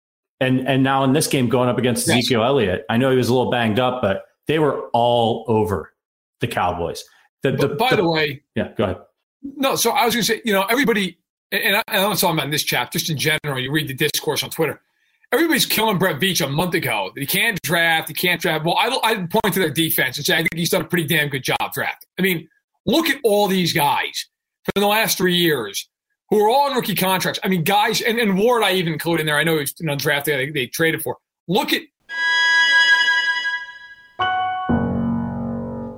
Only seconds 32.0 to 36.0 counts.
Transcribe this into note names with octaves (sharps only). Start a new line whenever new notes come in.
B5 G#6
F#5 C#6 F#6 F#7
F#1 A#2